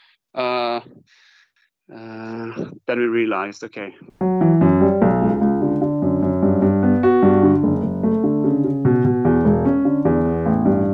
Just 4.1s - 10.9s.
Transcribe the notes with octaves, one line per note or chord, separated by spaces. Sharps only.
F#3
E3
F#2
G3
B1
C#2
C#2
D3
D3
F#2
F#2
G2
G2
B3
F#4
G2
D3
F#1
F#1
A3
D3
C#3
C#3
B2
B2
E2
E1
C#4
D3
E2
B3
A1
G2